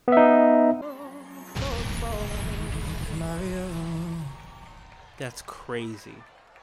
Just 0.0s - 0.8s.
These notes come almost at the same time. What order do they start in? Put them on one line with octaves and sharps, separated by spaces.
B3 E5 D#4